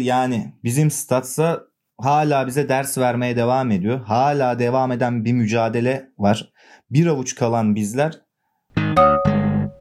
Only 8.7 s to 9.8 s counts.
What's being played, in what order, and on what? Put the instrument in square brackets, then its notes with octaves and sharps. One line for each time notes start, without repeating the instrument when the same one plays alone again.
[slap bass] G#2 D#3
[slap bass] D2 [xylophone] C#5 F#5 D#6
[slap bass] G1 G#3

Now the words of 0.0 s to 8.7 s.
yani bizim statsa hala bize ders vermeye devam ediyor. Hala devam eden bir mücadele var. Bir avuç kalan bizler